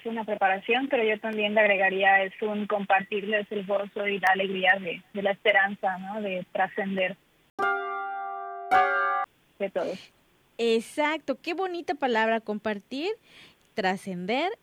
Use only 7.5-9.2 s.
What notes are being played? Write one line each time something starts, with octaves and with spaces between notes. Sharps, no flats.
G4 F5
G4 C#5 F5 F#5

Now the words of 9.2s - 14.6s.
de todo. Exacto, qué bonita palabra, compartir, trascender